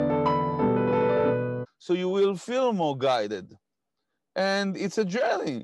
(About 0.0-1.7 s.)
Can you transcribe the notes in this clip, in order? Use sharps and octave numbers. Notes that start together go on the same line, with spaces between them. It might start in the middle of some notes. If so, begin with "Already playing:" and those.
Already playing: E2 D3 B3 D5
A4
B5
B2 G3 B3 A4
B4
B4
A4
B4
D5
A4
B2 B3 B4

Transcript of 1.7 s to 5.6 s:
So you will feel more guided. And it's a journey.